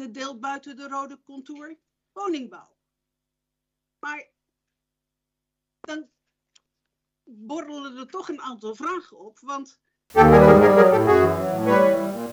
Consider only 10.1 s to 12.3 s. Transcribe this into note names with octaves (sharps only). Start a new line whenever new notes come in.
D#2 G4 A4
G3 G#4 A#4
B4
G#2 G#4 A#4
G3 G#4 A#4
F#3 G#4 A#4
A2 G4 A4
F#2 F#4 G#4
E3
F#3
A2
G3 B4 C#5
E3
G3
A#2